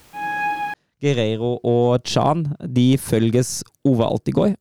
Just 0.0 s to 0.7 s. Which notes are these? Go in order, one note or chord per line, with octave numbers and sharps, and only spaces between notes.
G#5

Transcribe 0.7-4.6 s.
Guerreiro og Chan de følges overalt i går.